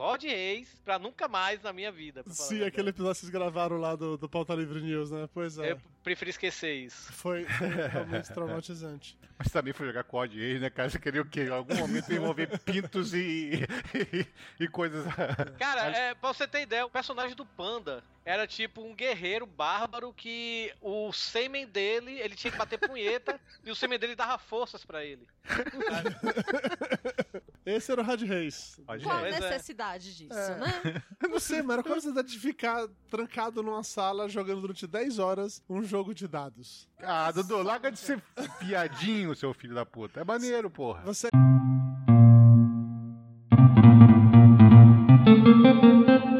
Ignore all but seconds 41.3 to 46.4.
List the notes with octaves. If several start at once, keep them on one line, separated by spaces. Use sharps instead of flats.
C3
A#2
A#2
C3
A2
A#2
A#2
A2
A#2
A2
A#2
C3
A3
A#3
C4
A#3
C4